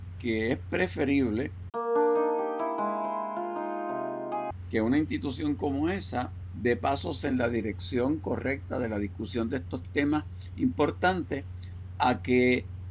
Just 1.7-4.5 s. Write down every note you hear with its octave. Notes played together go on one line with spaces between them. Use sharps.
A#3
D4
D#4
G4
E4
G#3
C5
F4
D#4
C3
G#4